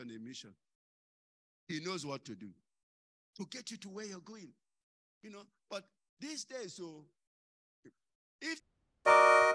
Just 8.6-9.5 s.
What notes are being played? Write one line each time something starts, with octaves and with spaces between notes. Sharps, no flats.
F#4 A#4 D5 D#5 A#5 D6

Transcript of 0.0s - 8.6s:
on a mission, he knows what to do to get you to where you're going. You know, but these days, so if